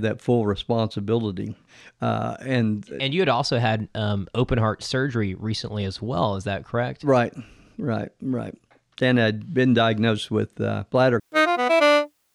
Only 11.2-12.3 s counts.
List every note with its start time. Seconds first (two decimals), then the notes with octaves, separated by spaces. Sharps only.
11.35 D#4
11.46 F4
11.58 B3
11.69 E4
11.81 D4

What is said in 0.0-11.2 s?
that full responsibility. Uh, and and you had also had um, open heart surgery recently as well. Is that correct? Right, right, right and I'd been diagnosed with uh, bladder